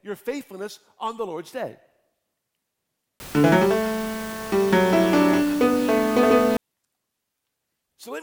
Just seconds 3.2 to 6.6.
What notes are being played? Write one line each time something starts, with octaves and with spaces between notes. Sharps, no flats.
D3
E3
F#3
G3
A3
G3
F#3
E4
D4
D4
B3
A3
B3
A3
B3